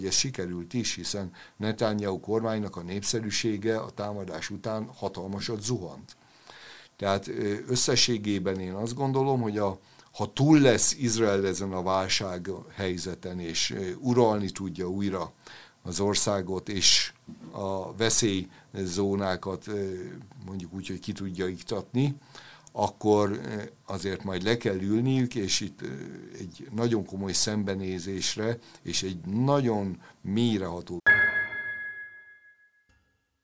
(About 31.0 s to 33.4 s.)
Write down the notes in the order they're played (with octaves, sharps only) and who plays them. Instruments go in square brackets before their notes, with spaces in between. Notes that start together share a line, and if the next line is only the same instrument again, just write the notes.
[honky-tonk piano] G#6 C7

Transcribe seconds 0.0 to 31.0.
ez sikerült is, hiszen Netanyahu kormánynak a népszerűsége a támadás után hatalmasat zuhant. Tehát összességében én azt gondolom, hogy a, ha túl lesz Izrael ezen a válság helyzeten, és uralni tudja újra az országot, és a veszélyzónákat mondjuk úgy, hogy ki tudja iktatni, akkor azért majd le kell ülniük, és itt egy nagyon komoly szembenézésre, és egy nagyon mélyreható